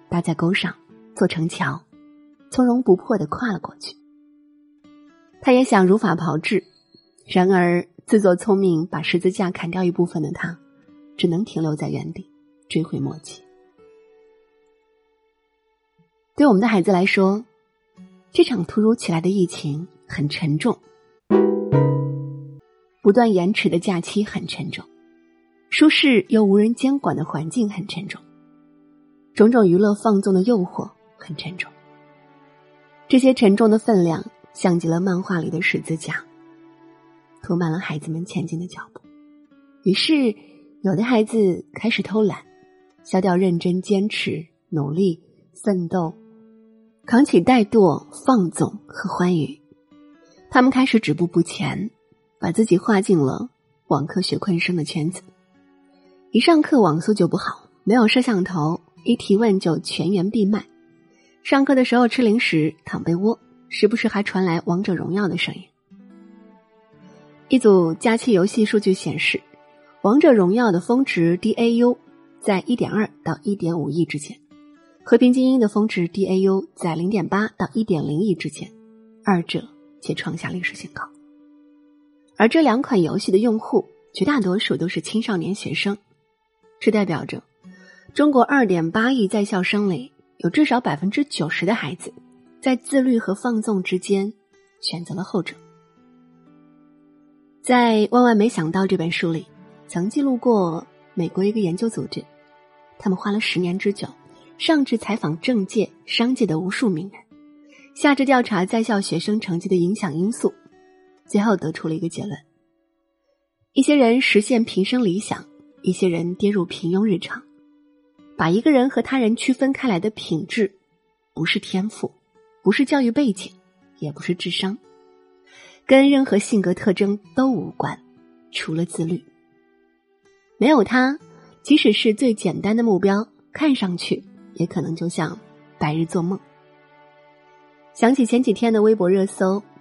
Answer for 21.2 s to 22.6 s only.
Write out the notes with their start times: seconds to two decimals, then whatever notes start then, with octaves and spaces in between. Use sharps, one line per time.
21.31 G#3 E4 F#4 G4 A#4 B4
21.72 C#3 D#4 A#4 B4 B5